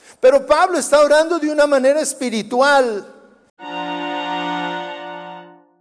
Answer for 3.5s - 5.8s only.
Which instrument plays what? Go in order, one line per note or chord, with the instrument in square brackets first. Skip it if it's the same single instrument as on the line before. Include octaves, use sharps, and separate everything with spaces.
[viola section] F3 D4 F#5 A5 A#5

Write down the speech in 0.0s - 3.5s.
Pero Pablo está orando de una manera espiritual